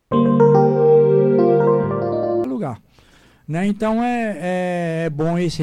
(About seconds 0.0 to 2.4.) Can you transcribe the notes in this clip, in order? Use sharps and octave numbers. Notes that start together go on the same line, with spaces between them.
D3 G3 A#3 C5
C5
A#4
G4
F4
A#4
C5
A2 A3
D5
F4
D#4
F4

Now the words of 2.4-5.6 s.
lugar. Né? Então é, é, é bom esse